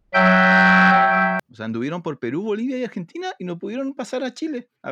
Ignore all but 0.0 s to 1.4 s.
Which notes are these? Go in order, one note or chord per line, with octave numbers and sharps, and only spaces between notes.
F#3 E5 G5 G6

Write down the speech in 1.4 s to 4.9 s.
O sea, anduvieron por Perú, Bolivia y Argentina y no pudieron pasar a Chile a